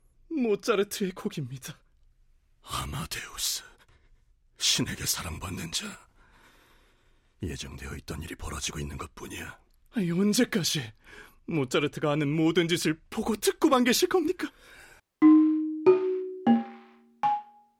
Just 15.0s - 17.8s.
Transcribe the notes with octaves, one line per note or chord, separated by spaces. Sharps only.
D#4
F#4
A#3
G#5